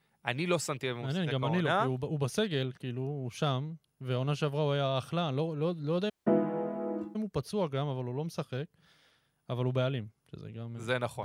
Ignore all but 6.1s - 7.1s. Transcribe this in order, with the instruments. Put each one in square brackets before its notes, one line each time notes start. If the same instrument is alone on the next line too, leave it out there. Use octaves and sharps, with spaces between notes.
[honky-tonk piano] D#3 E3 G#3 B3 E4 F4